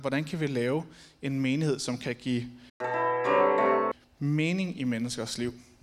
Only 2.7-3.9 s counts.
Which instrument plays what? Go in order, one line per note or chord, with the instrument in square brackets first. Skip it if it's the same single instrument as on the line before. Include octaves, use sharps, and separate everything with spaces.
[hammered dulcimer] B2 A4
E4
D3 F#3 G3 C4
C3 A3 C#6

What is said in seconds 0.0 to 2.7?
Hvordan kan vi lave en menighed, som kan give